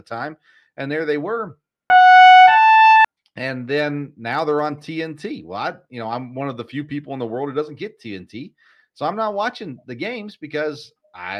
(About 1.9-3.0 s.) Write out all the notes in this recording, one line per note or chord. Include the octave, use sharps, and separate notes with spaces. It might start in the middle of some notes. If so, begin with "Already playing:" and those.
Already playing: F#5
A5